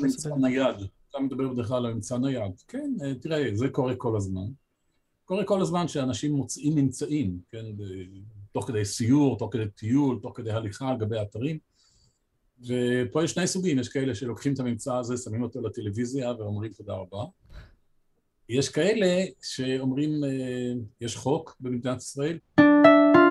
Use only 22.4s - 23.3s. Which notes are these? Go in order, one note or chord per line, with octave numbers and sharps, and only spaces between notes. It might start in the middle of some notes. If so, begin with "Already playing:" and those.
D4
E5
F4